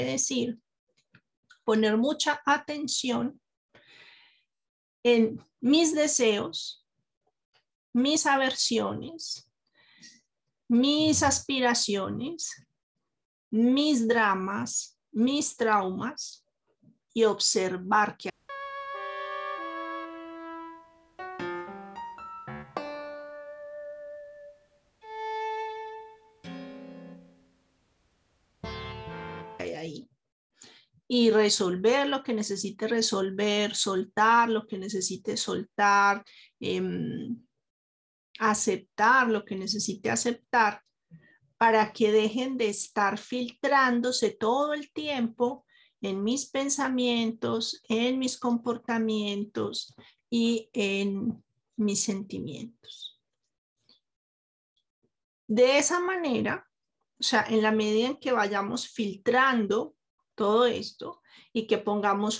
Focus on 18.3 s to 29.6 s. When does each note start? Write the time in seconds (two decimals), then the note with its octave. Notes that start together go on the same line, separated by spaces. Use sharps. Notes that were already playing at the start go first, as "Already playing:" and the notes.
18.49 C#5
18.94 G4 D5
19.58 E4
21.19 F#4
21.39 F3
21.67 G3
21.96 A#5
22.18 E6
22.48 D2
22.77 D4 D5
25.06 A4
26.44 F3 G3 G#3 B3 C4 C#5
28.64 D1 C3 F#3 A3 C6
29.07 F#2 E3 A#3 C5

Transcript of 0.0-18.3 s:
decir poner mucha atención en mis deseos, mis aversiones, mis aspiraciones, mis dramas, mis traumas y observar qué